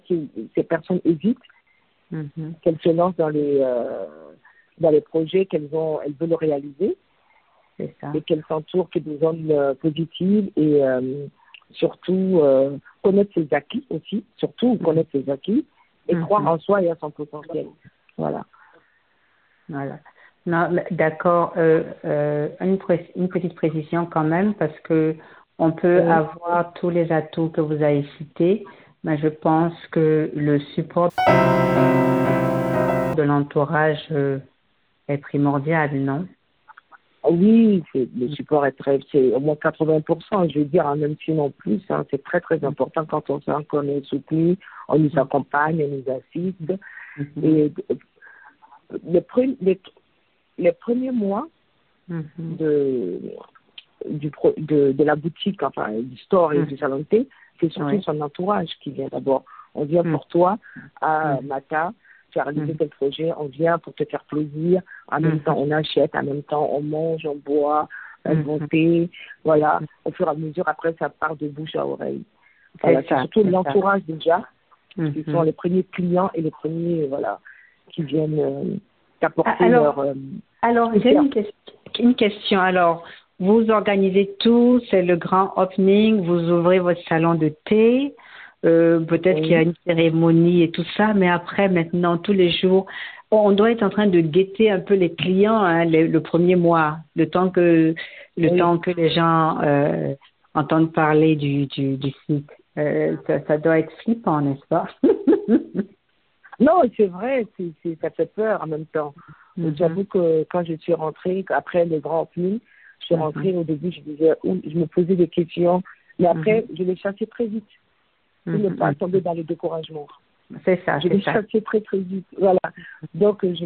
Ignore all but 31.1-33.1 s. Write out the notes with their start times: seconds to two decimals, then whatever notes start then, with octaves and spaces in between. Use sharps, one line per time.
31.18 F#5
31.27 C#2 C3 F#3 C4 E4 E5
31.75 C#2 C3 F#3 C4 E4
32.25 C#2 C3 F#3 C4 E4
32.73 C#2 C3 F#3 C4 E4 D#5
32.88 E5